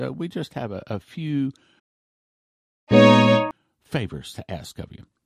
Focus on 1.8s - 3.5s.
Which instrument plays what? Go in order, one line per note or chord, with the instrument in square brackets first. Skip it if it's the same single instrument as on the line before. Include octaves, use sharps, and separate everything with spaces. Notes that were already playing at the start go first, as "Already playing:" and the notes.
[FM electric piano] A#2 G#3 B3 [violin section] D#4 C#5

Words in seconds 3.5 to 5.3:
favors to ask of you.